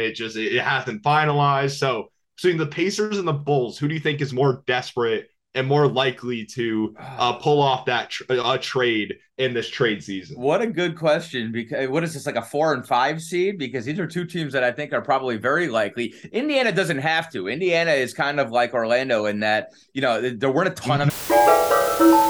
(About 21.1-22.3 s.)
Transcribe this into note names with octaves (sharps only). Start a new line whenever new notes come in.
F4 A4 D5 F#5 G#5
G#4 A4 B4 E5 F5 G5
A#4 B4 C#5 F5 D6 D#6
A#4
E4 C#5 E6
A5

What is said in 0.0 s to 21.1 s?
it just it hasn't finalized. So between the pacers and the bulls who do you think is more desperate and more likely to uh, pull off that tr- uh, trade in this trade season. What a good question because what is this like a four and five seed? Because these are two teams that i think are probably very likely. Indiana doesn't have to. Indiana is kind of like orlando in that you know there weren't a ton mm-hmm.